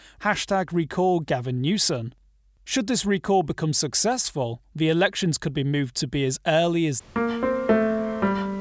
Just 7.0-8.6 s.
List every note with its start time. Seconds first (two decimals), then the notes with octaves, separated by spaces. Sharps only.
7.16 A#3
7.43 C4
7.69 A3
8.22 G3